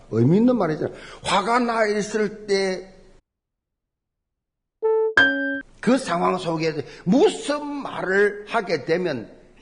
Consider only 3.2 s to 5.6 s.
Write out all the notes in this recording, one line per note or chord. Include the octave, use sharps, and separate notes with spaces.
A4
C#4 G6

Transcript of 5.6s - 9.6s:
그 상황 속에서 무슨 말을 하게 되면